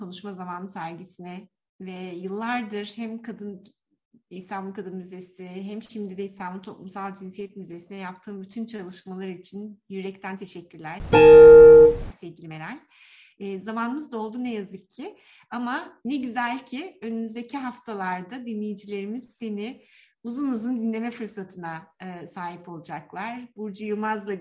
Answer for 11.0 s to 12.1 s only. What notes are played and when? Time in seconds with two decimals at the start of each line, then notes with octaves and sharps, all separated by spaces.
11.12 D#3 A#4 G#5 A5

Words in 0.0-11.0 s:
konuşma zamanı sergisine ve yıllardır hem kadın İstanbul Kadın Müzesi hem şimdi de İstanbul Toplumsal Cinsiyet Müzesi'ne yaptığım bütün çalışmalar için yürekten teşekkürler